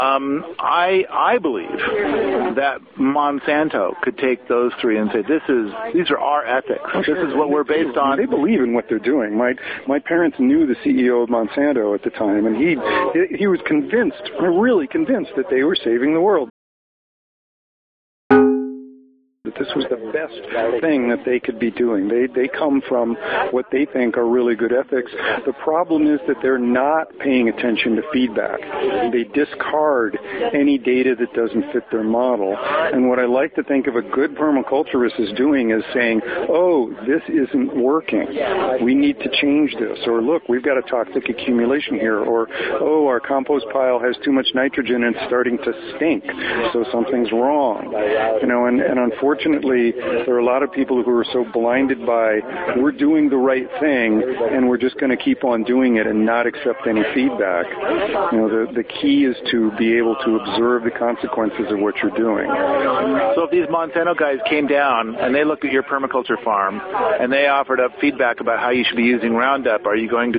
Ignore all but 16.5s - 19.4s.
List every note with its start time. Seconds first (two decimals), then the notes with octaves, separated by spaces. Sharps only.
18.31 C4 G#4 G#5 F#6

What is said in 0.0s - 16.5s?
Um, I I believe that Monsanto could take those three and say, "This is these are our ethics. This is what we're based on." They believe in what they're doing. My my parents knew the CEO of Monsanto at the time, and he he was convinced, really convinced, that they were saving the world.